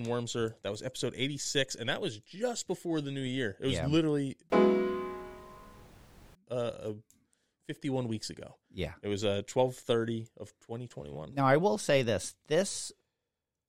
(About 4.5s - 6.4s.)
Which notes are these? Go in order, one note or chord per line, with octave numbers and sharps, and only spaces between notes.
C#3 F#3 G#3 B3 E4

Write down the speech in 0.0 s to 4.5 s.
Wormser. That was episode eighty-six, and that was just before the new year. It was Yeah. literally